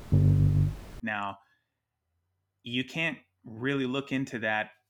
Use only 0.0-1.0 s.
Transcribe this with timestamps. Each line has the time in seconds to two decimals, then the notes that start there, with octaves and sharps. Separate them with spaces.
0.12 G1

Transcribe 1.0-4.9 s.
Now, you can't really look into that